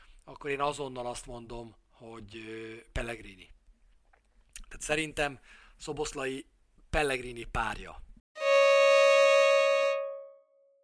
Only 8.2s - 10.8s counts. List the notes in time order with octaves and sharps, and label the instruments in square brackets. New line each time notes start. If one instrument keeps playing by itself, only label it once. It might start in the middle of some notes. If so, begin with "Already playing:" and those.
[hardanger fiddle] C#5 D#5